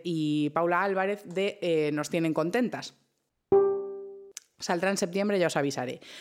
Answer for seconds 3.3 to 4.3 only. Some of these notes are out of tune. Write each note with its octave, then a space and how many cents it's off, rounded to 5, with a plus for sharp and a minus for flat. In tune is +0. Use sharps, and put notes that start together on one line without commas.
G4 +10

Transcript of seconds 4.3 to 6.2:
Saldrá en septiembre, ya os avisaré.